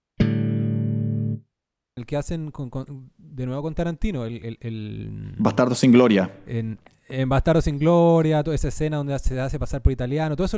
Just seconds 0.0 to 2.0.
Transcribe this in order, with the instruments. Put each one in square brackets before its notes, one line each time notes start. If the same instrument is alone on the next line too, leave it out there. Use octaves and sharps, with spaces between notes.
[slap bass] A2 D3 G3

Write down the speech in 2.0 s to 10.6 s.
El que hacen con, con- de nuevo con Tarantino, el, el, el- Bastardo sin gloria. en, en Bastardo sin Gloria, toda esa escena donde se hace pasar por italiano, todo eso